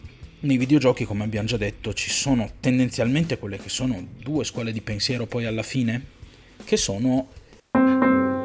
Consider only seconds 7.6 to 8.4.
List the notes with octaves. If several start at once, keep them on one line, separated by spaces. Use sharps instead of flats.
C4
C4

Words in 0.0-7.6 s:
nei videogiochi, come abbiamo già detto, ci sono tendenzialmente quelle che sono due scuole di pensiero poi alla fine, che sono